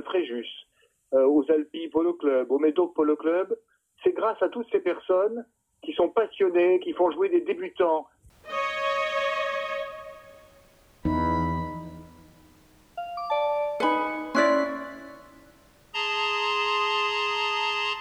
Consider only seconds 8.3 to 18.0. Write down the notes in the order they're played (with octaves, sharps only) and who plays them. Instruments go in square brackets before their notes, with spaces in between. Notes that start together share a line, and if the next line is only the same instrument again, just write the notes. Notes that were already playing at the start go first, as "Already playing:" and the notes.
[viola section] C#5 D#5
[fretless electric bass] E2 [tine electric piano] E3 F3 [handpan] D#4 [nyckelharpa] B5
[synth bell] F5
D6
D5 A5
[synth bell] D#4 G#5 C#7 [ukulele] B4 B5
[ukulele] C#4 E4 D5 [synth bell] C6 F#6 B6
[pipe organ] G#4 A5 A#5 C6